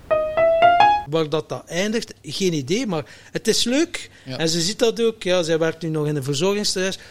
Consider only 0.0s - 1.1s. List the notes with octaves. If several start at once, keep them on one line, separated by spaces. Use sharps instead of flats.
D#5
E5
F5
G#5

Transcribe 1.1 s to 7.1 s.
Waar dat, dat eindigt, geen idee. Maar het is leuk. Ja. En ze ziet dat ook. Ja, zij werkt nu nog in een verzorgingstehuis.